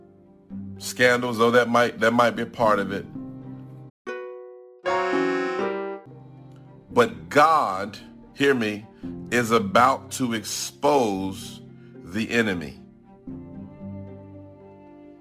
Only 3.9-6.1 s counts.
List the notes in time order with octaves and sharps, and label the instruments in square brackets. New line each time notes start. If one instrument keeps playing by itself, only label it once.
[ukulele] F#4 B4
[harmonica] F#3 C4 [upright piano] C#5 F5 A#5
[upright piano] E3 [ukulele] C#4 F#4
[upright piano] G3 [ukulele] E4 G4 A#4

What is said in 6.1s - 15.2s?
But God, hear me, is about to expose the enemy.